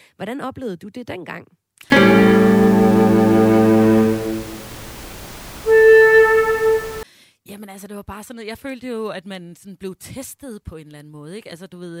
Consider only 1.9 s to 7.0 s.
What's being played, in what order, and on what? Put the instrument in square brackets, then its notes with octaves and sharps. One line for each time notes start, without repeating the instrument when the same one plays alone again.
[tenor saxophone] A2 [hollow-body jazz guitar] G3 C#4
[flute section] A4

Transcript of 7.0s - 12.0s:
Jamen altså, det var bare sådan noget, jeg følte jo, at man sådan blev testet på en eller anden måde, ikke? Altså, du ved...